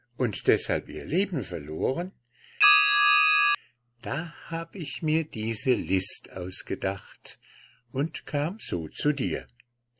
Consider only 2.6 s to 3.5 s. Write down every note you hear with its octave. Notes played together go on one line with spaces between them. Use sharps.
D6 D#6 G#6 D#7 E7